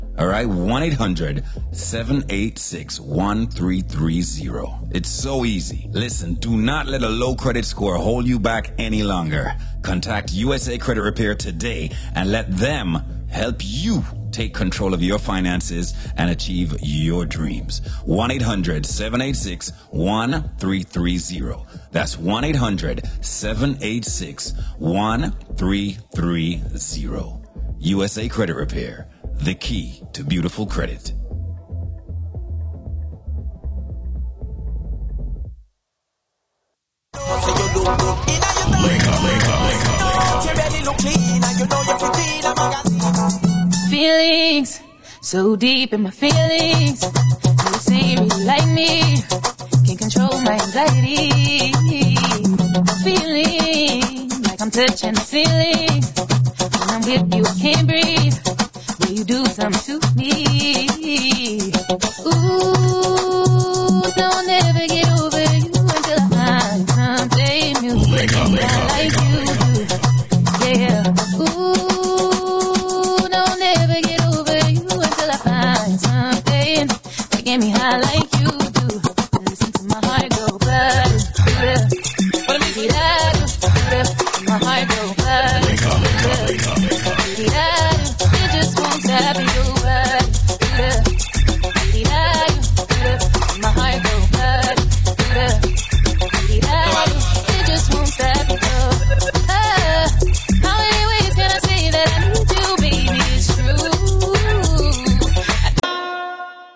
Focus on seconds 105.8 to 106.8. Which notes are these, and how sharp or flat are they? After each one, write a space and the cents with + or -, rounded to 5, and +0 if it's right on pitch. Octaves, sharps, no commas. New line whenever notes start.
F4 +40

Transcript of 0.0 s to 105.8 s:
All right, 1 800 786 1330. It's so easy. Listen, do not let a low credit score hold you back any longer. Contact USA Credit Repair today and let them help you take control of your finances and achieve your dreams. 1 800 786 1330. That's 1 800 786 1330. USA Credit Repair, the key to beautiful credit. Feelings so deep in my feelings. You say you like me. Can't control my anxiety. Feeling like I'm touching the ceiling. When I'm with you, I can't breathe. Will you do something to me? Ooh, don't ever get over you until I find something new. I like you do. Yeah. Ooh, don't ever get over you until I find something that get me high like you do. Listen to my heart go bad. My heart go.